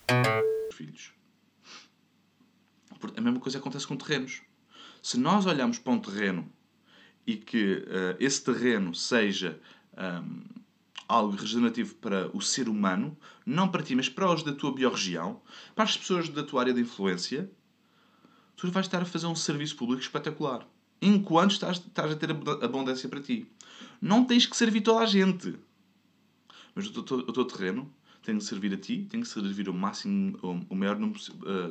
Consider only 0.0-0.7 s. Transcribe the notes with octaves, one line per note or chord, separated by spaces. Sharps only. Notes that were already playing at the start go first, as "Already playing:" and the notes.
B2
A2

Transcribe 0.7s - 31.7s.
filhos. A mesma coisa acontece com terrenos. Se nós olhamos para um terreno e que uh, esse terreno seja um, algo regenerativo para o ser humano, não para ti, mas para os da tua biorregião, para as pessoas da tua área de influência, tu vais estar a fazer um serviço público espetacular. Enquanto estás, estás a ter abundância para ti. Não tens que servir toda a gente. Mas o teu, o teu terreno tem que servir a ti, tem que servir o máximo, o maior número eh,